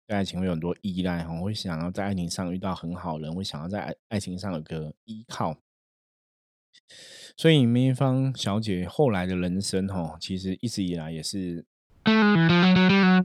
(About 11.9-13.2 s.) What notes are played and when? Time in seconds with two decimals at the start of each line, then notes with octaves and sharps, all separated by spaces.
12.07 A3
12.22 G#3
12.35 E3
12.49 F3
12.63 F#3
12.76 F#3
12.90 G3
13.03 F#3